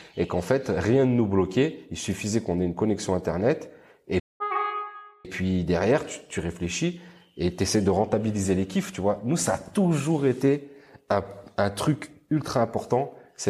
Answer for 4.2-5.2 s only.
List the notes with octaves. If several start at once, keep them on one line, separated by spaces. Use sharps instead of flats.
G#4
F#4
G#4